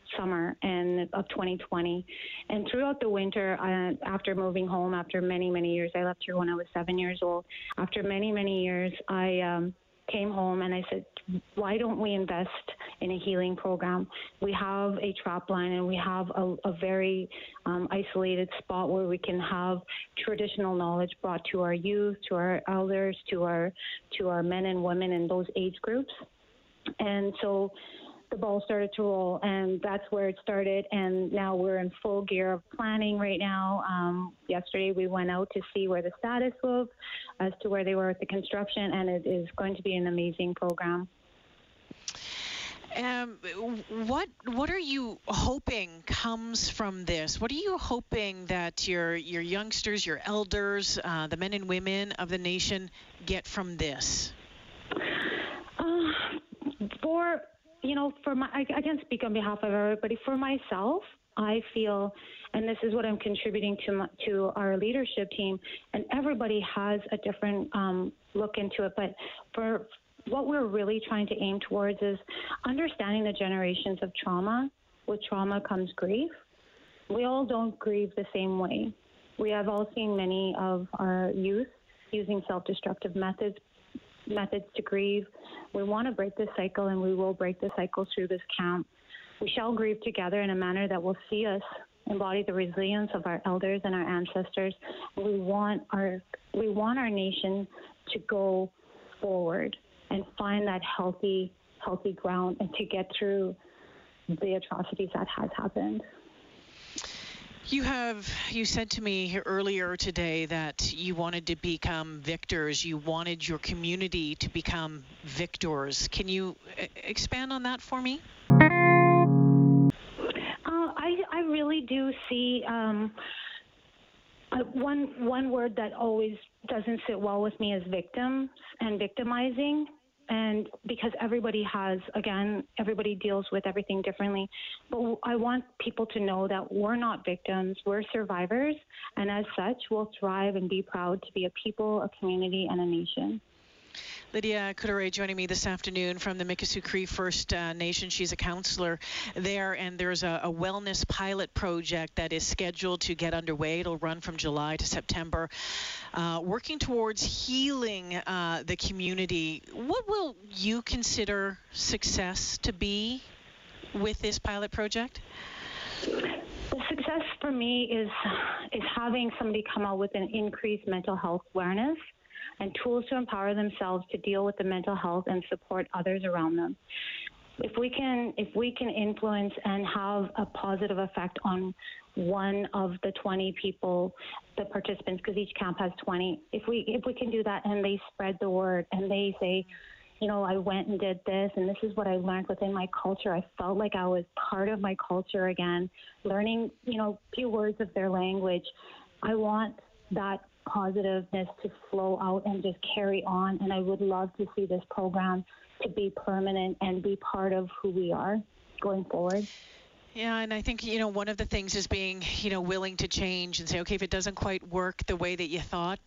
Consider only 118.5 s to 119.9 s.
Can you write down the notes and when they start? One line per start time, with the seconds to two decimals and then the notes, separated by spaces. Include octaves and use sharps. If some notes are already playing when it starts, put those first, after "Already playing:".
Already playing: C#3 F3 A#3 C#4
118.61 D#4
118.70 F4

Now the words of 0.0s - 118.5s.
summer and of 2020 and throughout the winter uh, after moving home after many many years i left here when i was seven years old after many many years i um, came home and I said, why don't we invest in a healing program? We have a trap line and we have a, a very um, isolated spot where we can have traditional knowledge brought to our youth, to our elders, to our to our men and women in those age groups. And so the ball started to roll, and that's where it started. And now we're in full gear of planning right now. Um, yesterday, we went out to see where the status was as to where they were with the construction, and it is going to be an amazing program. Um, what what are you hoping comes from this? What are you hoping that your your youngsters, your elders, uh, the men and women of the nation get from this? Uh, for you know, for my, I, I can't speak on behalf of everybody. For myself, I feel, and this is what I'm contributing to my, to our leadership team, and everybody has a different um, look into it. But for what we're really trying to aim towards is understanding the generations of trauma. With trauma comes grief. We all don't grieve the same way. We have all seen many of our youth using self-destructive methods methods to grieve. We want to break this cycle, and we will break the cycle through this camp. We shall grieve together in a manner that will see us embody the resilience of our elders and our ancestors. We want our we want our nation to go forward and find that healthy healthy ground and to get through the atrocities that has happened. You have you said to me earlier today that you wanted to become victors. You wanted your community to become victors. Can you uh, expand on that for me?